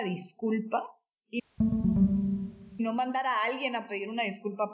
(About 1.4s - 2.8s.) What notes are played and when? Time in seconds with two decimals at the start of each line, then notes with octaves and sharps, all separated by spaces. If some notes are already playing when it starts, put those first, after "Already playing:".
1.60 A3
1.72 A3
1.84 F#3
1.96 G3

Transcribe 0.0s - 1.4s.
disculpa y